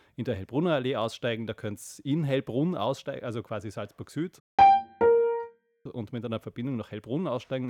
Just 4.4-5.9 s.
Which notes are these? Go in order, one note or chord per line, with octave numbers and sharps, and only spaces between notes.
G5
A#4